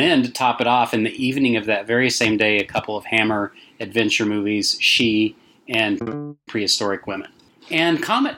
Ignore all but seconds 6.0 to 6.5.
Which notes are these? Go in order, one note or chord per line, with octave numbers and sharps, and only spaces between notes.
A#2
A2
D3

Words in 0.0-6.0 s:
then to top it off, in the evening of that very same day, a couple of Hammer adventure movies, She and